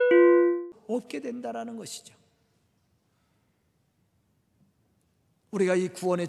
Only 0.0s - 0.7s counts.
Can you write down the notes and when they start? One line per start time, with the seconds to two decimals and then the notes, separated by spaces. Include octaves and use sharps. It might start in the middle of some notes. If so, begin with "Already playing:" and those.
Already playing: B4
0.11 F4